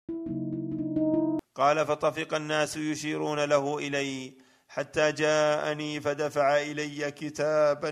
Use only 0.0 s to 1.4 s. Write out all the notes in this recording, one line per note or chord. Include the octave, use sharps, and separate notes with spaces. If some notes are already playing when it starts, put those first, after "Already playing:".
E4
C#3 F#3 A#3 D#4
E4
D#4
D4
D#4
E4